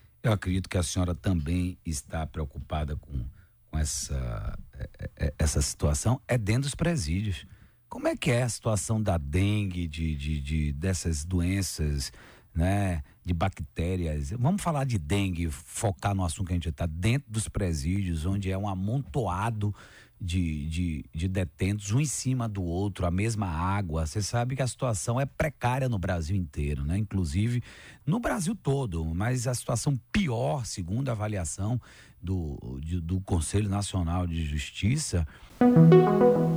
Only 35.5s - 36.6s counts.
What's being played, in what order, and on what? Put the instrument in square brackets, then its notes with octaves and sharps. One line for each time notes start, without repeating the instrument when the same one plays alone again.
[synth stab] B3
E3
F#4
G#3
B3
E3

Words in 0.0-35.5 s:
Eu acredito que a senhora também está preocupada com, com essa, é, é, essa situação, é dentro dos presídios. Como é que é a situação da dengue, de, de, de dessas doenças, né, de bactérias? Vamos falar de dengue, focar no assunto que a gente está dentro dos presídios, onde é um amontoado de, de, de detentos, um em cima do outro, a mesma água. Você sabe que a situação é precária no Brasil inteiro, né? Inclusive no Brasil todo, mas a situação pior, segundo a avaliação do, de, do Conselho Nacional de Justiça,